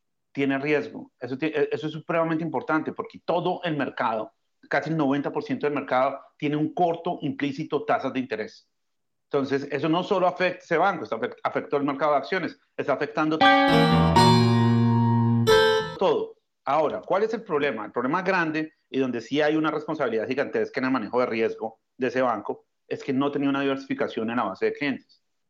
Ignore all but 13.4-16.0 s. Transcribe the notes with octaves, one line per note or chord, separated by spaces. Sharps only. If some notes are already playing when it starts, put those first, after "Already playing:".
C#4 G5 D6 G6
E3 A#3
E2
A#2 F#4 G#5 A#5 D6
A4 B4 C5